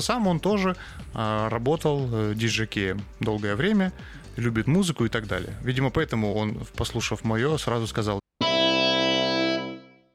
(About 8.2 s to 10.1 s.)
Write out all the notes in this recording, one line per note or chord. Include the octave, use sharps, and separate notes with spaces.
C2 E4